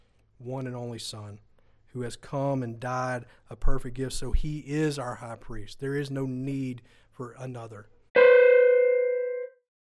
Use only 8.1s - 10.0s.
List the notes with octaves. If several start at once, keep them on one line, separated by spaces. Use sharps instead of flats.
B4 C5